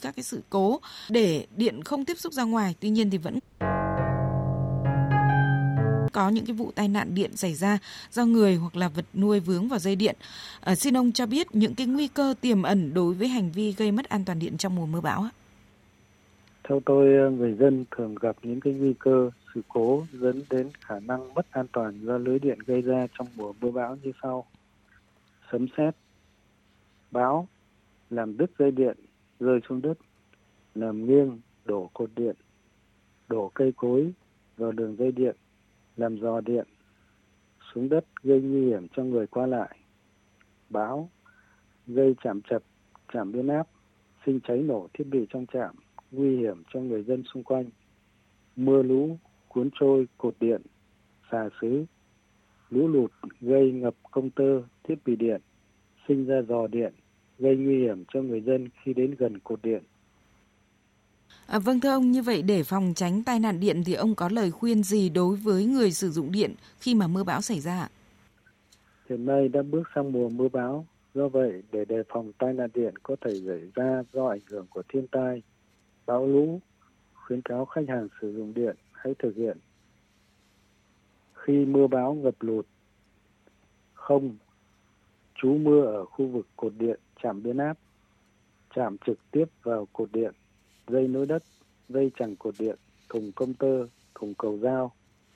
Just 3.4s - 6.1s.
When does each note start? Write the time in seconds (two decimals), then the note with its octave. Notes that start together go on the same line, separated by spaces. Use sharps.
3.61 F#1
3.97 C3
4.85 C#3
5.11 G#4
5.29 G5
5.77 A2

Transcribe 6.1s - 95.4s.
có những cái vụ tai nạn điện xảy ra do người hoặc là vật nuôi vướng vào dây điện. À, xin ông cho biết những cái nguy cơ tiềm ẩn đối với hành vi gây mất an toàn điện trong mùa mưa bão ạ. Theo tôi, ờ, người dân thường gặp những cái nguy cơ sự cố dẫn đến khả năng mất an toàn do lưới điện gây ra trong mùa mưa bão như sau. Sấm sét, bão, làm đứt dây điện rơi xuống đất, làm nghiêng, đổ cột điện, đổ cây cối vào đường dây điện, làm dò điện xuống đất gây nguy hiểm cho người qua lại. Báo gây chạm chập, chạm biến áp, sinh cháy nổ thiết bị trong trạm, nguy hiểm cho người dân xung quanh. Mưa lũ cuốn trôi cột điện, xà xứ, lũ lụt gây ngập công tơ, thiết bị điện, sinh ra dò điện gây nguy hiểm cho người dân khi đến gần cột điện. À, vâng thưa ông, như vậy để phòng tránh tai nạn điện thì ông có lời khuyên gì đối với người sử dụng điện khi mà mưa bão xảy ra Hiện nay đã bước sang mùa mưa bão, do vậy để đề phòng tai nạn điện có thể xảy ra do ảnh hưởng của thiên tai, bão lũ khuyến cáo khách hàng sử dụng điện hãy thực hiện. Khi mưa bão ngập lụt không trú mưa ở khu vực cột điện chạm biến áp, chạm trực tiếp vào cột điện, dây nối đất, dây chẳng cột điện thùng công tơ thùng cầu dao.